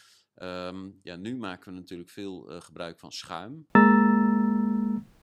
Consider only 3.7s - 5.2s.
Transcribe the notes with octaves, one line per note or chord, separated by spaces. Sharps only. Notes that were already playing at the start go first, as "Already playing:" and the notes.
G#3 A#3 A#5 E6 A6